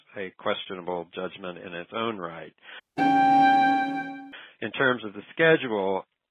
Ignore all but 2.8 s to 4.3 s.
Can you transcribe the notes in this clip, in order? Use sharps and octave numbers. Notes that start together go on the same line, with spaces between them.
C#4 G5